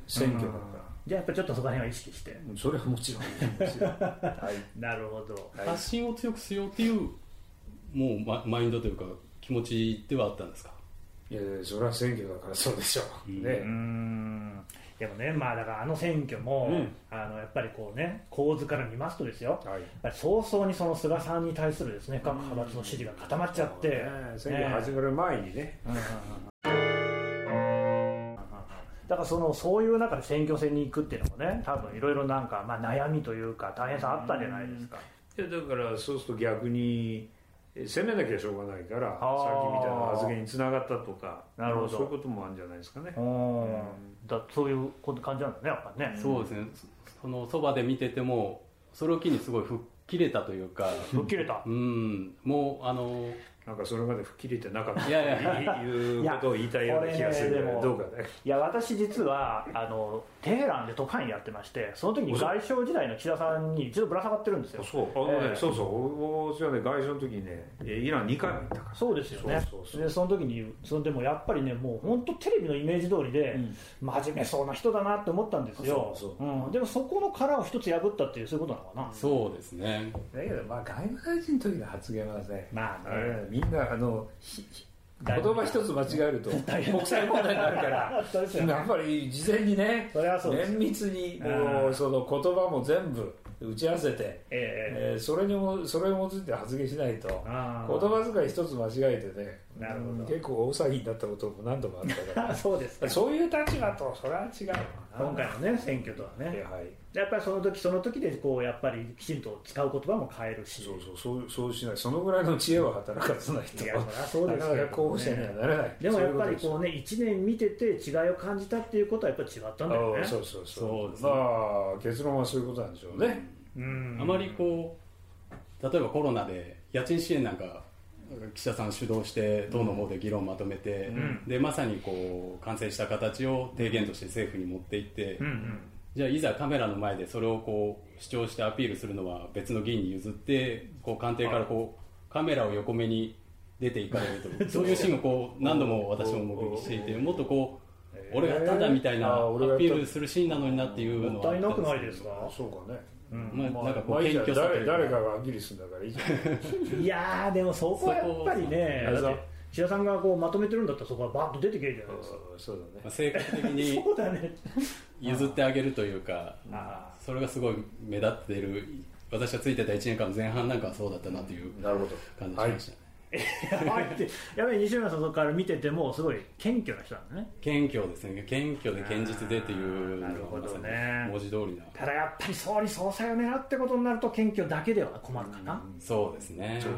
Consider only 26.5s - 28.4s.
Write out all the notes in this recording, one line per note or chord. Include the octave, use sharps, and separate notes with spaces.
A2 D#3 F4 G#4 D5 F#5
A#2 C5